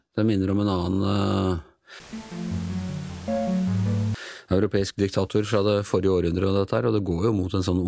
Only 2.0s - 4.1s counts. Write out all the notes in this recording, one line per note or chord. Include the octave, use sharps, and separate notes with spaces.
A3
F3
F#2
F#3
D3
F2
A3 C#5 F5
F#3
G#2
A3 B4 D5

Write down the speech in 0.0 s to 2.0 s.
Det minner om en annen uh,